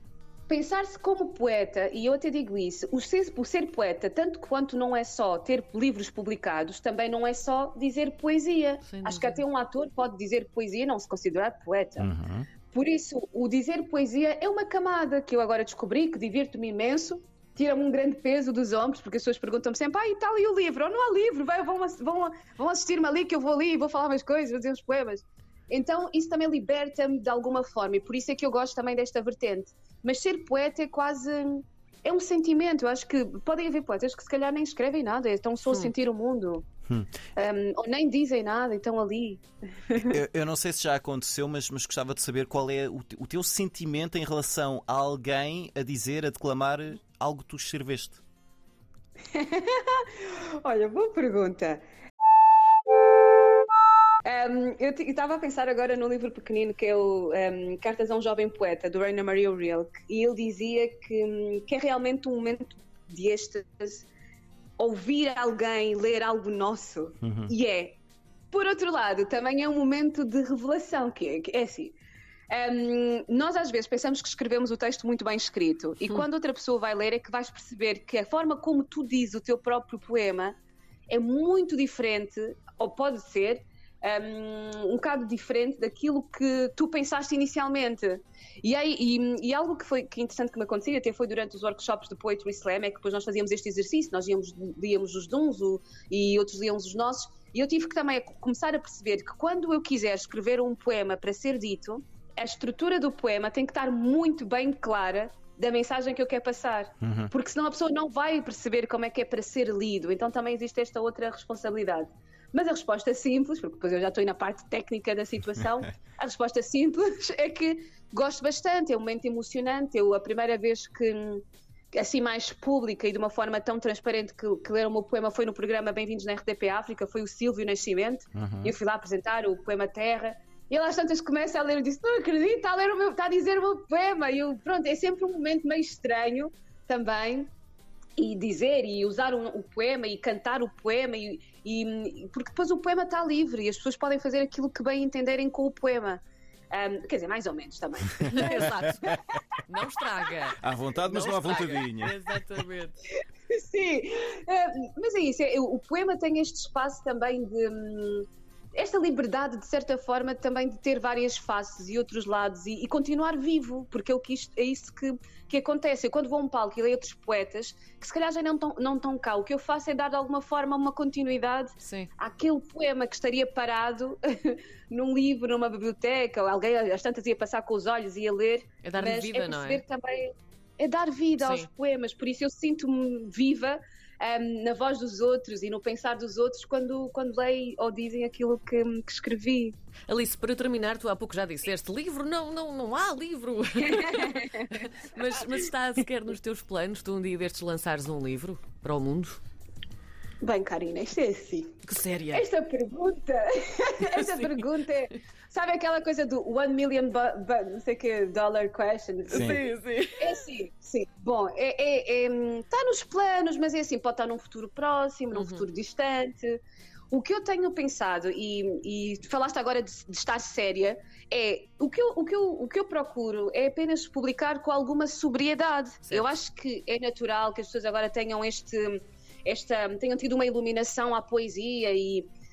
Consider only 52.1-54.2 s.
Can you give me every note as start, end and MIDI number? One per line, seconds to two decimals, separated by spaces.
52.21 52.78 81
52.87 53.60 69
52.87 53.60 72
52.87 53.60 79
53.67 54.16 81
53.67 54.16 88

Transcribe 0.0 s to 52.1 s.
Pensar-se como poeta, e eu até digo isso, o ser, o ser poeta, tanto quanto não é só ter livros publicados, também não é só dizer poesia. Acho que até um ator pode dizer poesia e não se considerar poeta. Uhum. Por isso, o dizer poesia é uma camada que eu agora descobri, que divirto-me imenso, tira-me um grande peso dos ombros, porque as pessoas perguntam-me sempre: ah, e tal, e o livro? Ou não há livro? Vai, vão, vão, vão assistir-me ali que eu vou ali e vou falar umas coisas, vou dizer uns poemas. Então, isso também liberta-me de alguma forma, e por isso é que eu gosto também desta vertente. Mas ser poeta é quase. É um sentimento. Eu acho que podem haver poetas que se calhar nem escrevem nada, estão só a sentir o mundo. Hum. Um, ou nem dizem nada, estão ali. Eu, eu, não sei se já aconteceu, mas, mas gostava de saber qual é o, o, teu sentimento em relação a alguém a dizer, a declamar algo que tu escreveste. Olha, boa pergunta.